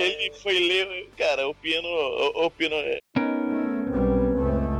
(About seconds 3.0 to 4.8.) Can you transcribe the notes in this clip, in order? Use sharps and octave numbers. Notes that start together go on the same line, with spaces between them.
B3 C#4 D#4 A#4
A3
B1 G3 C4 B4
C#2 F#2 A3